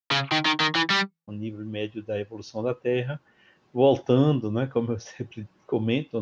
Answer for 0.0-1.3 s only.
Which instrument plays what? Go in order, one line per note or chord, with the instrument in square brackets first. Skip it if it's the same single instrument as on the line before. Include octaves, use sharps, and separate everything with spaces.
[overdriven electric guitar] C#3
D#3
D#3
D#3
E3
G3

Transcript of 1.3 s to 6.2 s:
o nível médio da evolução da Terra, voltando, né, como eu sempre comento,